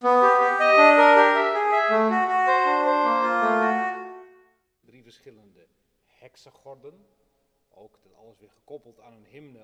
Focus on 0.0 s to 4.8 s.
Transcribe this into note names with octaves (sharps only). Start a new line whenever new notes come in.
B3
G4
G4
D#5
D4
A#4
G4
E5
G#4
E5
A3
F#4
F#4
C5
D4
C5
A#3
F4
A3
F#4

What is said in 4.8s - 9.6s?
drie verschillende hexagorden, ook dat alles weer gekoppeld aan een hymne